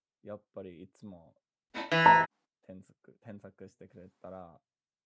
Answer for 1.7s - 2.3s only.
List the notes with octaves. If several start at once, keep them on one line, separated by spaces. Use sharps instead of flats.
E3
A#5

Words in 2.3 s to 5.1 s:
添削、添削してくれたら、